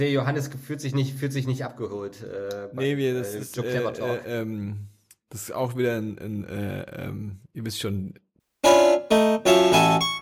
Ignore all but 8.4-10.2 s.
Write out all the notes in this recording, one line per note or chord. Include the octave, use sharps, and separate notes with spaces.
C#4 D4 E4 F4 C#5 B5
A3 D#4
F#2 F4 C#5 E5 A5
A1 E4 F#4 A4 G#5 A5
C#6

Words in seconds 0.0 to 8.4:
sehe, Johannes fühlt sich nicht, fühlt sich nicht abgeholt. Äh, bei, Nee, wir, das äh, ist, Joe äh, Clever Talk. äh, ähm, das ist auch wieder ein, ein äh, ähm, ihr wisst schon,